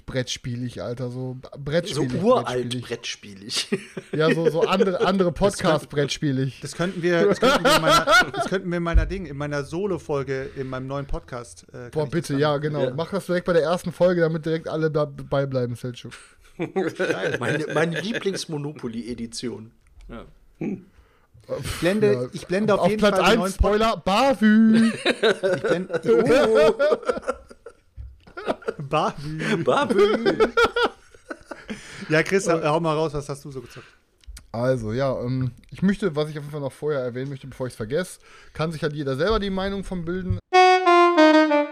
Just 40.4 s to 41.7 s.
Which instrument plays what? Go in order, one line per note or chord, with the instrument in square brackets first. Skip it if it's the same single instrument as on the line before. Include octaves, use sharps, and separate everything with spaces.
[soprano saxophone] F#4
F4
D#4
D#4
D4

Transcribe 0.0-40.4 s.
brettspielig, Alter. So so Brettspielig. uralt Brettspielig. Brettspielig. Ja, so, so andere, andere Podcast-Brettspielig. Das könnten wir, das könnten wir in meiner, das könnten wir in meiner Ding, in meiner Solo-Folge, in meinem neuen Podcast. Äh, Boah, bitte, ja, genau. Ja. Mach das direkt bei der ersten Folge, damit direkt alle dabei bleiben, Selchuk. meine meine Lieblings-Monopoly-Edition. Ja. Ich blende, Ja, ich blende auf, Auf jeden Platz Fall den 1, neuen Pod- Spoiler, Bavü. Ich blende, Barbie. Babel. Ja, Chris, hau mal raus, was hast du so gezockt? Also, ja, ähm, ich möchte, was ich auf jeden Fall noch vorher erwähnen möchte, bevor ich es vergesse, kann sich halt jeder selber die Meinung von bilden.